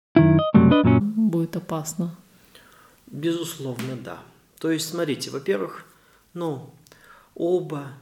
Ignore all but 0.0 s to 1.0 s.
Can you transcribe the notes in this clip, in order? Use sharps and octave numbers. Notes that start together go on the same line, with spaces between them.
F#2 D#3 E4
D#5
C#2 F#2 C3 F#3 G3 A3
D4 B4 D#5
F#2 A#2 F#3 C#4